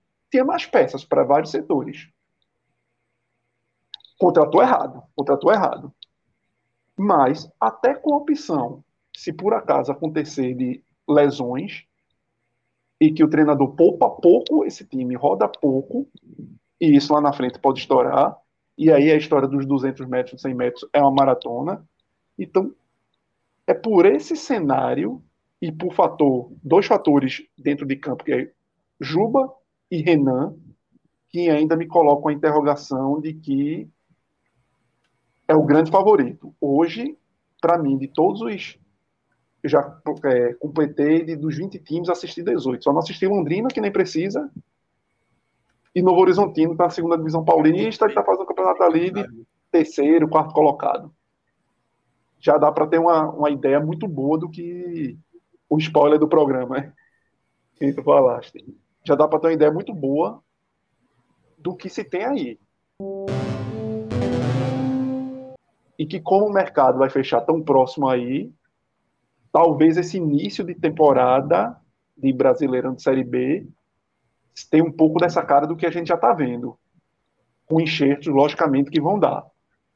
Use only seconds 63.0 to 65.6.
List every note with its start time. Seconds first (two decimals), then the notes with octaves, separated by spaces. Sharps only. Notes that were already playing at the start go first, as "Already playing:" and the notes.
Already playing: G3
63.28 A2 C3
63.69 A3
64.11 G2 B2 B3
64.21 E3 G3
64.32 C3 E3
64.42 B2 D3
64.52 C4